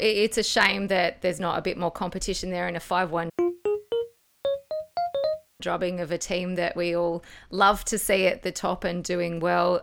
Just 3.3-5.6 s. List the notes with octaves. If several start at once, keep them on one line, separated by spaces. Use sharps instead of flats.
F4
G#4
A#4
C#5
D#5
F5
C#5
D#5